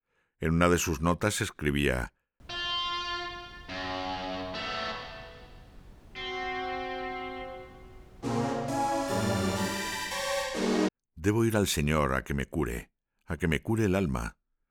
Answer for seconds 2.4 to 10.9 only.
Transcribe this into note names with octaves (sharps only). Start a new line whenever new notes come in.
F4
F#2
A3 B3
C4 F#4
A#2 C#3 A#3 C4
C#4 E4 G#5
F#2 A2 G3 D5 F6 A6
A5 B5 G6 A#6 D7
C5 C#5 G5 A5 C#6 A#6
G3 G#3 A#3 D#4 F#4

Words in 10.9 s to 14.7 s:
Debo ir al Señor a que me cure, a que me cure el alma.